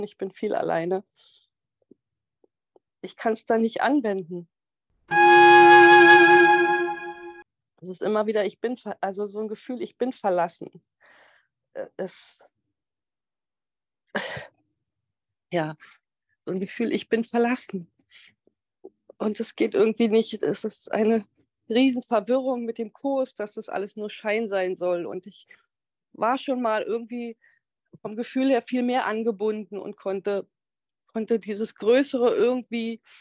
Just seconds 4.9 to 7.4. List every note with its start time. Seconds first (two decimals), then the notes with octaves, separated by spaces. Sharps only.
5.13 F4 G#5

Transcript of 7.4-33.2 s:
Es ist immer wieder, ich bin, also so ein Gefühl, ich bin verlassen. Äh, es, ja, so ein Gefühl, ich bin verlassen. Und es geht irgendwie nicht, es ist eine Riesenverwirrung mit dem Kurs, dass das alles nur Schein sein soll. Und ich war schon mal irgendwie vom Gefühl her viel mehr angebunden und konnte, konnte dieses Größere irgendwie